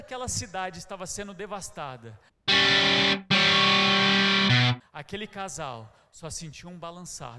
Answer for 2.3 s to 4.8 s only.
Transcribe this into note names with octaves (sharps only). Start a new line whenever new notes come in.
G3 C#4
G3 C#5
B2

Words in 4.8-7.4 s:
aquele casal só sentia um balançar